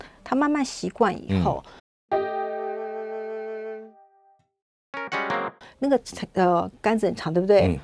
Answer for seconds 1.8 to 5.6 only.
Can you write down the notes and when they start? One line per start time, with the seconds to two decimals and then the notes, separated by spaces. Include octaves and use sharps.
2.12 A3 G4 D#5
4.94 C#4 A#4
5.12 G3 G#3 C#4 F#4 F#5
5.30 C#3 F#3 G#3 A#3 C4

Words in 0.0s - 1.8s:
它慢慢习惯以后，